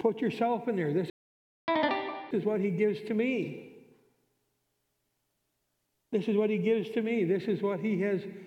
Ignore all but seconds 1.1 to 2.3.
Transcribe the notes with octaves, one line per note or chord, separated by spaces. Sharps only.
E4
D#4
D4
G4